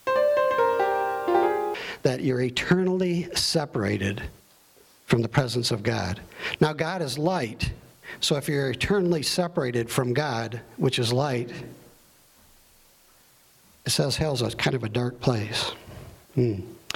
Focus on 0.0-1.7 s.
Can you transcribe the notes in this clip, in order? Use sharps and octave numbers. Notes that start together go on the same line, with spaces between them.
C5
D5
C5
C5
A#4
G4
F4
G4
G#4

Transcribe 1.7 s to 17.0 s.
that you're eternally separated from the presence of God. Now, God is light, so if you're eternally separated from God, which is light, it says hell's a kind of a dark place. Hmm.